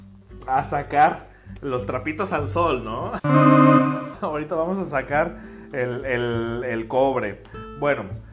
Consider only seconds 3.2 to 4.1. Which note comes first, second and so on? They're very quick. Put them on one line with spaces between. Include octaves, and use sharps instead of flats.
D3 C4 D#4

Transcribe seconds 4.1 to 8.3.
ahorita vamos a sacar el, el, el cobre. Bueno,